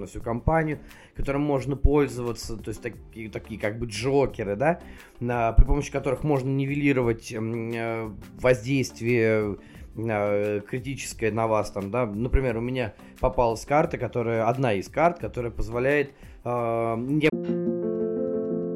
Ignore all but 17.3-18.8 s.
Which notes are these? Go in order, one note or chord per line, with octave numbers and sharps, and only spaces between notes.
F3
F3
F3
A3
A3
C4
A3
F3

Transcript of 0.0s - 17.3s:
на всю компанию, которым можно пользоваться, то есть такие, такие как бы джокеры, да, при помощи которых можно нивелировать э, воздействие критическое на вас там, да, например, у меня попалась карта, которая, одна из карт, которая позволяет э, не